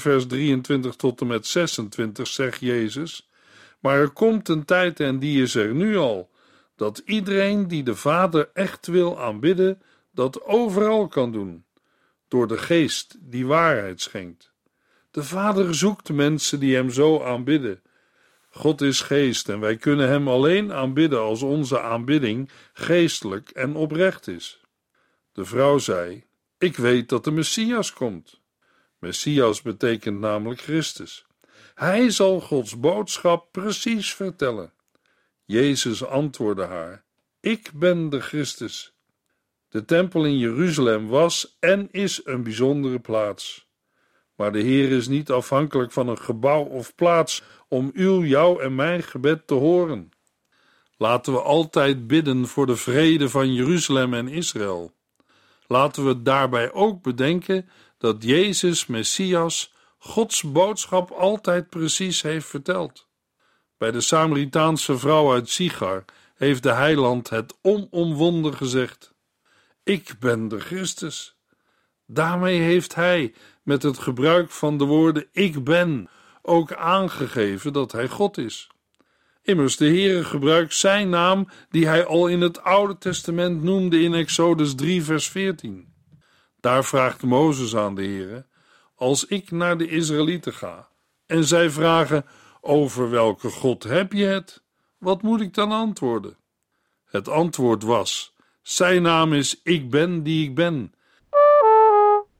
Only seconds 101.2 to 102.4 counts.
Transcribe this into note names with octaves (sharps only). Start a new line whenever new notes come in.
D5
A4
G#4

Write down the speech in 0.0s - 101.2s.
vers 23 tot en met 26 zegt Jezus: Maar er komt een tijd, en die is er nu al, dat iedereen die de Vader echt wil aanbidden, dat overal kan doen, door de Geest die waarheid schenkt. De Vader zoekt mensen die Hem zo aanbidden. God is geest en wij kunnen Hem alleen aanbidden als onze aanbidding geestelijk en oprecht is. De vrouw zei: Ik weet dat de Messias komt. Messias betekent namelijk Christus. Hij zal Gods boodschap precies vertellen. Jezus antwoordde haar: Ik ben de Christus. De tempel in Jeruzalem was en is een bijzondere plaats. Maar de Heer is niet afhankelijk van een gebouw of plaats om uw, jouw en mijn gebed te horen. Laten we altijd bidden voor de vrede van Jeruzalem en Israël. Laten we daarbij ook bedenken dat Jezus, Messias, Gods boodschap altijd precies heeft verteld. Bij de Samaritaanse vrouw uit Sigar heeft de heiland het onomwonden gezegd: Ik ben de Christus. Daarmee heeft hij, met het gebruik van de woorden ik ben, ook aangegeven dat hij God is. Immers, de Heere gebruikt zijn naam die hij al in het Oude Testament noemde in Exodus 3 vers 14. Daar vraagt Mozes aan de Heere, als ik naar de Israëlieten ga en zij vragen over welke God heb je het, wat moet ik dan antwoorden? Het antwoord was, zijn naam is ik ben die ik ben.